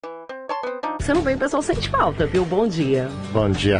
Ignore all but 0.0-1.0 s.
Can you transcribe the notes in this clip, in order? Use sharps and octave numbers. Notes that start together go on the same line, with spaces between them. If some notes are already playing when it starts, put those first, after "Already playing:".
E3
C4
C#5 A5 C6
B3 C4
F3 D4 D#4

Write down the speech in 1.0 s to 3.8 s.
que você não vem, o pessoal sente falta, viu? Bom dia. Bom dia,